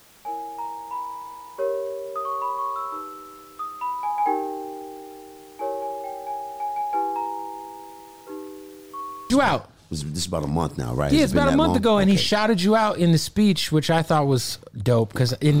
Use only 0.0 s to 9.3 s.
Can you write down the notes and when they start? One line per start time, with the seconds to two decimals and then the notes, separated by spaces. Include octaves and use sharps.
0.25 E4 A#4 C#5 G#5
0.58 A#5
0.91 B5
1.58 G4 A#4 C#5
2.16 D#6
2.25 C#6
2.42 B5
2.58 C#6
2.76 E6
2.92 D#4 G4 B4 E6
3.59 D#6
3.81 B5
4.03 G#5
4.18 G#5
4.26 D#4 G4 A#4 G5
5.59 E4 G4 A#4 C#5 G#5
5.82 G#5
6.04 G5
6.27 G#5
6.60 G#5
6.76 G#5
6.93 E4 G4 B4 G#5
7.16 A#5
8.27 D#4 G4 B4
8.94 C#6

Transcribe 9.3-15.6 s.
you out. Was this is about a month now, right? Yeah, it's it about a month long? ago, and he shouted you out in the speech, which I thought was dope. Because in